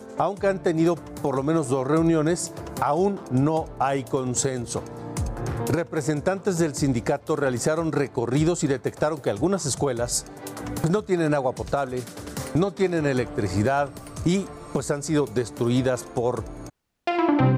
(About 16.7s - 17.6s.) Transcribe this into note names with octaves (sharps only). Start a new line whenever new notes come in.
F4
E4
D4
C3 G3 C4